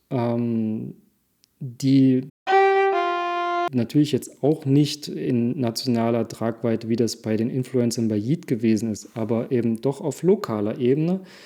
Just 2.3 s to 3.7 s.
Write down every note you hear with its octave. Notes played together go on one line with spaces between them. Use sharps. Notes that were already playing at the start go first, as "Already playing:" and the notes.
G4
F4